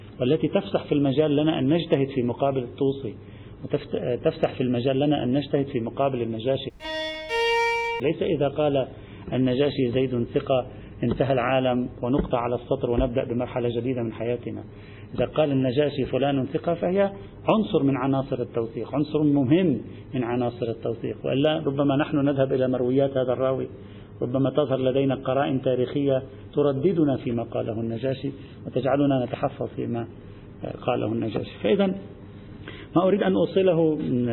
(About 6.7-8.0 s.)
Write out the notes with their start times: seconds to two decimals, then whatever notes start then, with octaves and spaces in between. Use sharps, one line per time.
6.81 D#4
7.29 A#4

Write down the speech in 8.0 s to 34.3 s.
ليس إذا قال النجاشي زيد ثقة انتهى العالم ونقطع على السطر ونبدأ بمرحلة جديدة من حياتنا. إذا قال النجاشي فلان ثقة فهي عنصر من عناصر التوثيق عنصر مهم من عناصر التوثيق. وإلا ربما نحن نذهب إلى مرويات هذا الراوي. ربما تظهر لدينا قرائن تاريخية ترددنا فيما قاله النجاشي وتجعلنا نتحفظ فيما قاله النجاشي. فإذا ما أريد أن أوصله